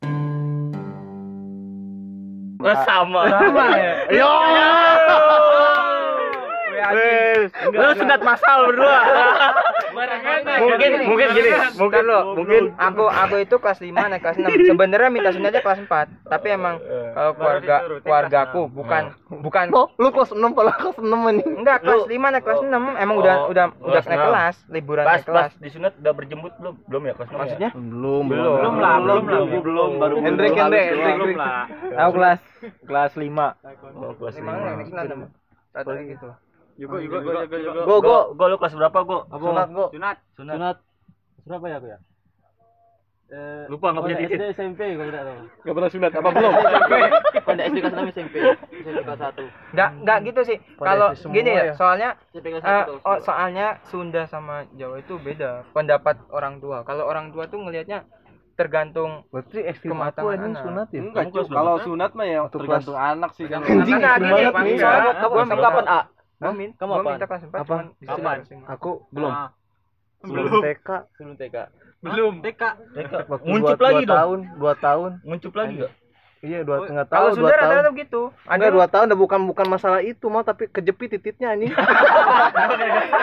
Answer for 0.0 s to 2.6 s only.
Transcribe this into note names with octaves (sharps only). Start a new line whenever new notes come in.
D3
G2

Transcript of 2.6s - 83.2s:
Oh, sama. Sama ya? Yo. Lu sunat masal berdua. mungkin mungkin gini mungkin lo mungkin aku aku itu kelas 5 naik kelas 6 sebenarnya minta sunatnya kelas 4 tapi emang kalau keluarga keluargaku bukan bukan. Oh, lu kelas 6 kalau kelas 6 ini. enggak kelas 5 naik kelas 6 emang udah Oh, udah udah kelas naik kelas liburan naik kelas. pas disunat udah berjembut belum? Belum ya kelas enam ya? maksudnya? Belum, Belum. Belum. Lah, belum lah. belum baru Belum. Hendrik, Hendrik, Hendrik. belum aku kelas kelas 5 Oh, kelas lima. Lima. naik kelas 6 satu lagi gitu Juga juga juga juga. Go, go. Go, lu kelas berapa, Go? Sunat, go. Sunat. Sunat. Berapa ya aku ya? Eh, Lupa enggak punya titik. SMP kalau tidak tahu. Gak pernah sunat apa belum? Pada SD kelas 6 SMP. SMP kelas 1. enggak enggak gitu sih kalau gini ya ya. soalnya SMP kelas Eh, 1. oh, soalnya Sunda sama Jawa itu beda pendapat orang tua. Kalau orang tua tuh ngelihatnya tergantung Berarti ekstrim aku ini anak. sunat ya? Enggak. Kalau sunat mah ya tergantung anak sih. Kan. Anjing, Enggak, gini, soalnya Kamu- gua kapan, A? Gua min, Kamu apaan? minta kelas 4 Apa? cuman di Kapan? sini. Aku belum. Ah, Sebelum TK. sebelum TK. Belum. TK. Waktu Nguncup dua- lagi dua dong. tahun, dua tahun. Nguncup lagi enggak? Iya, dua setengah Kalau tahun, Sunda dua tahun. rata-rata begitu. Enggak dua tahun udah bukan bukan masalah itu mau tapi kejepit titiknya anjing.